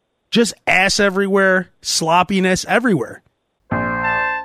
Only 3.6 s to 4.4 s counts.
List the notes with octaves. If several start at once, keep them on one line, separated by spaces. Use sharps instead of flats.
A#1 C5
A5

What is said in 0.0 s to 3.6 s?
Just ass everywhere, sloppiness everywhere.